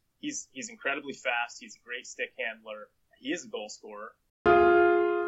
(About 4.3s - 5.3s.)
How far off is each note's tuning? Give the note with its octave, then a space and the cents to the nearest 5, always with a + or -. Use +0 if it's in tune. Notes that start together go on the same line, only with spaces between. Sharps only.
F4 +0 G#4 +0